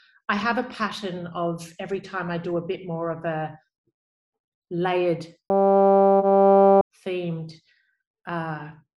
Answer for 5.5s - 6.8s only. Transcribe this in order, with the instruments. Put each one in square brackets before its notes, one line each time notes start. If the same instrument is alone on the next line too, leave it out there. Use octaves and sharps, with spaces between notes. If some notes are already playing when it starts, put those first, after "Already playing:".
Already playing: [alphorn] G3
G3